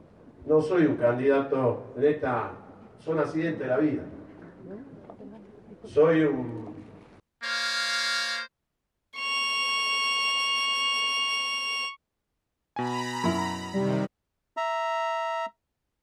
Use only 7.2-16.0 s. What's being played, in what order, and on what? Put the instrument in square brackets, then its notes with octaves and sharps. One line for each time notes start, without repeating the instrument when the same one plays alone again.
[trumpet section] A#3 C5 C#5 F5
[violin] C#6 F7
[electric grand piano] B2 G#5 [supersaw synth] A#5 B5
[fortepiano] F#2 E4
[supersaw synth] C3 D#3 [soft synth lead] G3
[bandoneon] E5 A#5